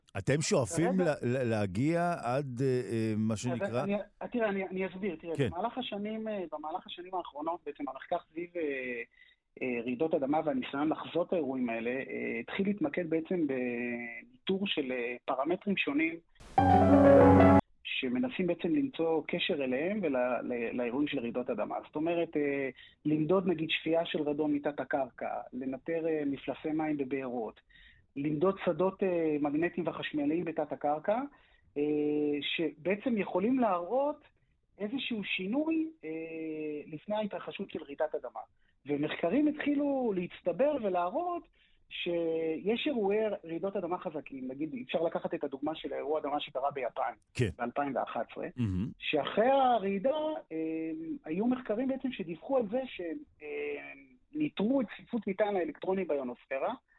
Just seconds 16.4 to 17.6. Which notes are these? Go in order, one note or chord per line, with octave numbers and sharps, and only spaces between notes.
F#2 G5
G3 F#5
E5
C#4 D5
C#3 C#5
F#2 B4
G3 E5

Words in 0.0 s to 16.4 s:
אתם שואפים כרגע- לה- לה- להגיע עד אה, אה, מה שנקרא... אני, תראה, אני, אני אסביר. תראה, כן. במהלך השנים, אה, במהלך השנים האחרונות, בעצם המחקר סביב אה, אה, רעידות אדמה והניסיון לחזות האירועים האלה, אה, התחיל להתמקד בעצם בניטור של אה, פרמטרים שונים